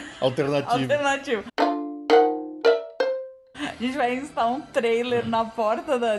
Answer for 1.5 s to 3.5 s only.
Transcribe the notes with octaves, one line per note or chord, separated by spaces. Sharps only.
D3 D#4 F4
D#3 F3 F#5
A#4 D5 E5
C5